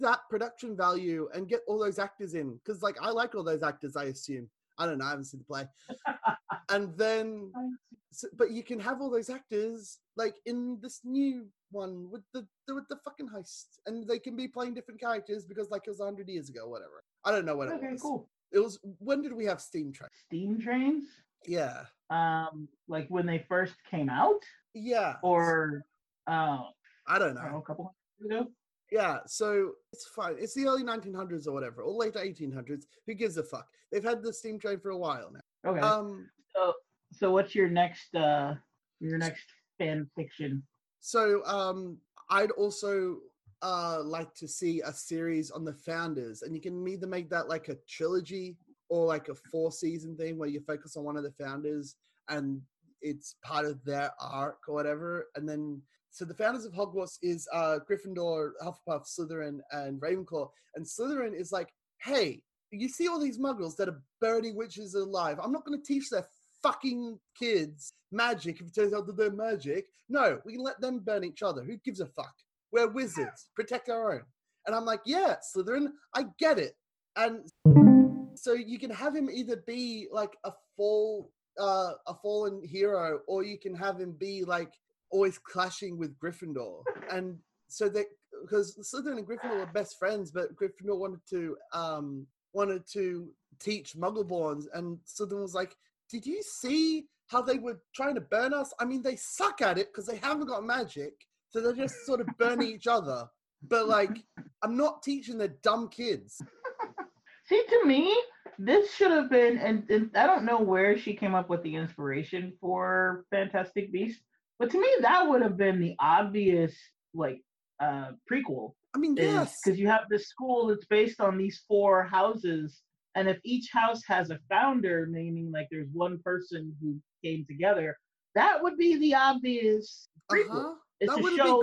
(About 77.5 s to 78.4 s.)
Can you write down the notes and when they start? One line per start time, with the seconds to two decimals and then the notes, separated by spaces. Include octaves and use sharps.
77.66 D#3
77.71 C#3
77.76 D4
77.82 G#3
77.87 C4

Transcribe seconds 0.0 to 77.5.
that production value and get all those actors in. Because like I like all those actors, I assume. I don't know, I haven't seen the play. and then so, but you can have all those actors like in this new one with the, the with the fucking heist, and they can be playing different characters because like it was hundred years ago, whatever. I don't know what okay, it was. cool. It was when did we have steam trains? Steam trains? Yeah, Um, like when they first came out, yeah. or uh, I don't I don't know, know. a couple ago. Yeah, so it's fine. It's the early 1900s or whatever, or late 1800s. Who gives a fuck? They've had the steam train for a while now. Okay. Um, so, so what's your next uh your next fan fiction? So um, I'd also uh, like to see a series on the founders, and you can either make that like a trilogy or like a four season thing where you focus on one of the founders and it's part of their arc or whatever. And then so the founders of Hogwarts is uh, Gryffindor, Hufflepuff, Slytherin, and Ravenclaw. And Slytherin is like, hey, you see all these muggles that are burning witches alive. I'm not going to teach their fucking kids magic if it turns out that they're magic. No, we can let them burn each other. Who gives a fuck? We're wizards. Protect our own. And I'm like, yeah, Slytherin, I get it. And